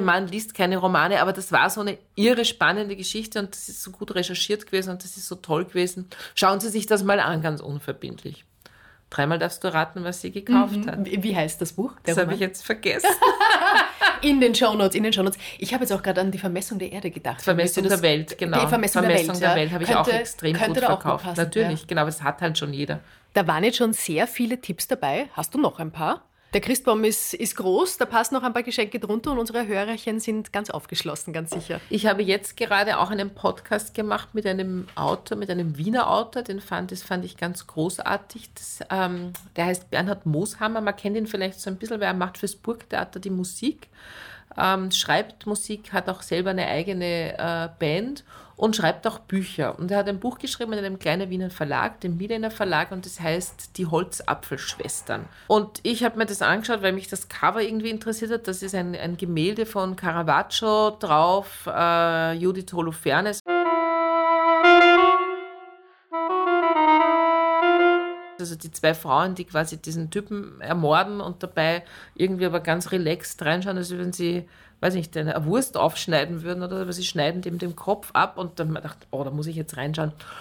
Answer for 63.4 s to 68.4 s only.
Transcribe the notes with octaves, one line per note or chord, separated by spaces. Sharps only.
F4
E4
F4
F4
F#4
E4
F#4
F4
E4
D#4
D#4
E4
F4
F4